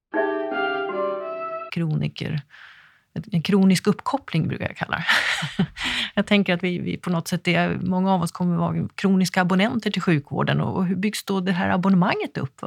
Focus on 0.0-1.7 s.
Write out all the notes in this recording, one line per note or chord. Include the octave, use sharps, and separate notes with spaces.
D#4 G4 G#4 E5
C#4 G4 F5
G3 F#4 D5
E5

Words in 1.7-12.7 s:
kroniker en kronisk uppkoppling brukar jag kalla det. jag tänker att vi, vi, på något sätt är, många av oss kommer vara kroniska abonnenter till sjukvården och hur byggs då det här abonnemanget upp?